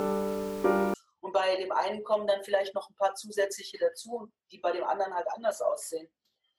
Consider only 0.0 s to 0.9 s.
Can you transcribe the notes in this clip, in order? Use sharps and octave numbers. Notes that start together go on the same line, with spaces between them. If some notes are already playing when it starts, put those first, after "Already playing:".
Already playing: G3 D4 A4
G3 D4 F4 A#4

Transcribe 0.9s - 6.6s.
Und bei dem einen kommen dann vielleicht noch ein paar zusätzliche dazu, die bei dem anderen halt anders aussehen.